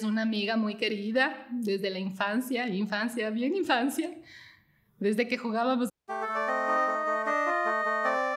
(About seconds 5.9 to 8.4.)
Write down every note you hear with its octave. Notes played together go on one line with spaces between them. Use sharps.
A3 G4
A4
A3
D5
C4 D#5
D#4
A3
A3
D4 D#5
F4
A3
A3
C4 D5